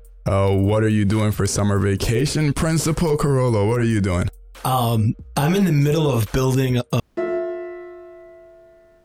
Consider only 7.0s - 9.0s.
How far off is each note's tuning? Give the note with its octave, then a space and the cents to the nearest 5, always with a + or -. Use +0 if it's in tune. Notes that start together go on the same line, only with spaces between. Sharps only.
F4 +25 A4 +0 E5 +0